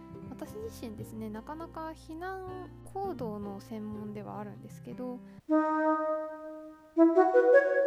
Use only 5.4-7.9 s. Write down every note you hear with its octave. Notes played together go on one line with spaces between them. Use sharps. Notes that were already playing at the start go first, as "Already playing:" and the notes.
D#4
E4
F#4
B4
C#5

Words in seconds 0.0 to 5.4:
私自身ですねなかなか避難行動の専門ではあるんですけど